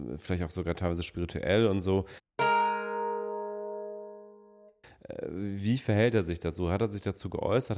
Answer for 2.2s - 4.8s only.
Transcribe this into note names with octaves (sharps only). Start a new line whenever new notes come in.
G#3 A#4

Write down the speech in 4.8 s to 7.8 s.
Äh, wie verhält er sich dazu? Hat er sich dazu geäußert?